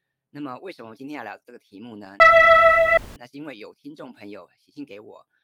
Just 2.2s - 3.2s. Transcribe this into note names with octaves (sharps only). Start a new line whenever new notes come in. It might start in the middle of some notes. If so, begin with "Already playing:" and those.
Already playing: E5